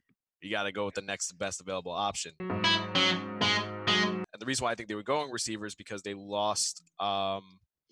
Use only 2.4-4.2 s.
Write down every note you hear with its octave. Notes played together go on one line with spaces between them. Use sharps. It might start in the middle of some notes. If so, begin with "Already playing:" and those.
Already playing: F#3
G#2
E4
F#3 C#4
G#2 G#3
F#3 G#3